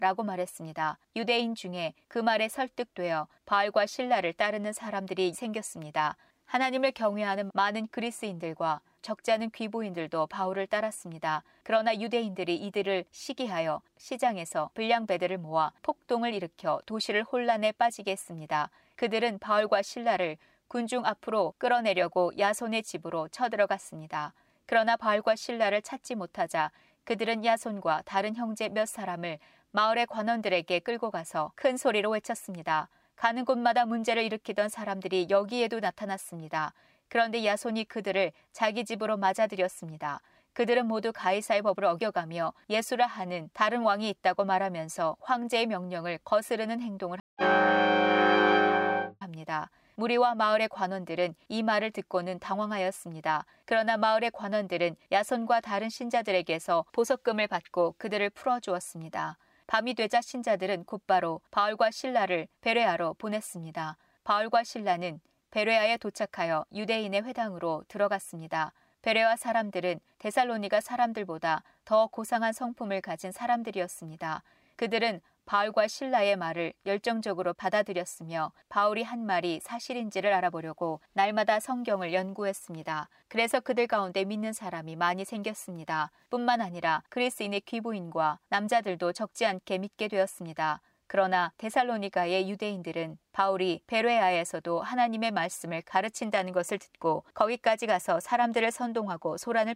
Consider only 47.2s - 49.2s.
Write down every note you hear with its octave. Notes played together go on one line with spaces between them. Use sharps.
G#2 F#3 G5